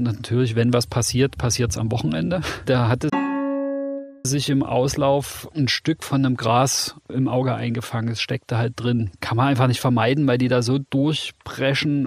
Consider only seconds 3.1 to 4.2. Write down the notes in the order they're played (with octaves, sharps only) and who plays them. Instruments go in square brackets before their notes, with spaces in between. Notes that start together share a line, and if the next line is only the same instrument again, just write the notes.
[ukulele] C#4 A5